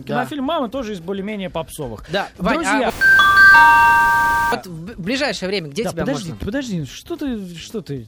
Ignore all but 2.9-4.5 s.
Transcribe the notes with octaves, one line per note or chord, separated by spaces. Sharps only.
G6
D6
G6
A#5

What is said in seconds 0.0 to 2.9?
Кинофильм «Мама» тоже из более-менее попсовых. Да, Вань, Друзья.